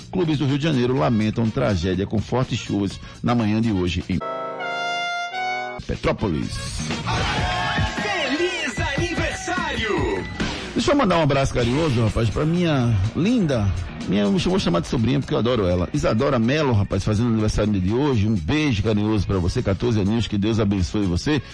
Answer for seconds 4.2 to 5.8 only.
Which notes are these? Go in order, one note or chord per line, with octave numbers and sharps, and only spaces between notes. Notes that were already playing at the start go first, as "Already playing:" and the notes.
Already playing: C3 D#3 F#3 E5
F5
B2 G#3 F#5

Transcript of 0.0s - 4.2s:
Clubes do Rio de Janeiro lamentam tragédia com fortes chuvas na manhã de hoje em